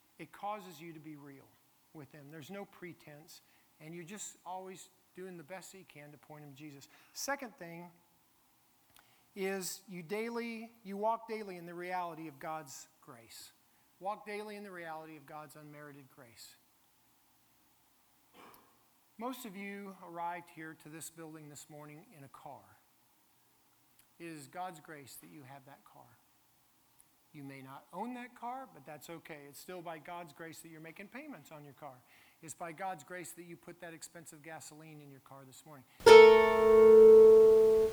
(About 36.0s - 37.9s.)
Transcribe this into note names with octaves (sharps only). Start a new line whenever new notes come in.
A3 A4 A#4